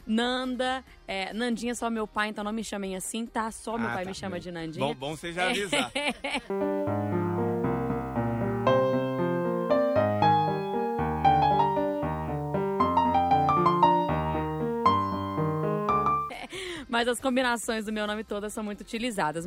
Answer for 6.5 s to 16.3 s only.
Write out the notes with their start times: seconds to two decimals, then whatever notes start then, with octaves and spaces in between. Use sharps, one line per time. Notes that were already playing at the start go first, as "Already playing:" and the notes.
Already playing: G3
6.61 D4
6.87 G#2
7.12 F3
7.38 A#3
7.64 C2
7.90 C2
8.16 A#2
8.41 G3
8.67 C3 C5
8.93 C3
9.19 F3
9.45 A#3
9.70 C4 D5
9.96 G#2 D#5
10.22 D#3 G#5
10.48 G3
10.73 A#3
10.98 D#2
11.24 D3 G5
11.42 G#5
11.51 G3
11.59 A#5
11.76 D4
12.02 D#2
12.28 D3
12.54 G3
12.80 F2 C6
12.97 A#5
13.05 F2
13.14 G5
13.31 D3 G5
13.49 D6
13.57 F3
13.66 C6
13.83 D4 A#5
14.09 D#2
14.34 D#3
14.60 A#3
14.86 G2 C6
15.12 G2
15.37 D#3
15.63 G#3
15.89 D2 D6
16.06 D6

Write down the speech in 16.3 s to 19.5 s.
Mas as combinações do meu nome todas são muito utilizadas.